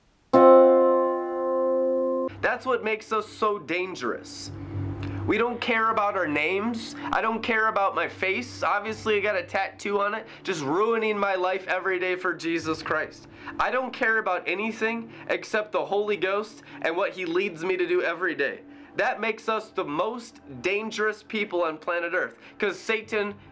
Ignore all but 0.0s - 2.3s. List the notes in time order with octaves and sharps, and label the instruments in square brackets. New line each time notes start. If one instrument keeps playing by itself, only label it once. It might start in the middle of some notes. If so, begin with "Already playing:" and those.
[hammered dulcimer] C4 F4 D#5 F#5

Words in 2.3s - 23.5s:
That's what makes us so dangerous. We don't care about our names. I don't care about my face. Obviously, I got a tattoo on it, just ruining my life every day for Jesus Christ. I don't care about anything except the Holy Ghost and what He leads me to do every day. That makes us the most dangerous people on planet Earth because Satan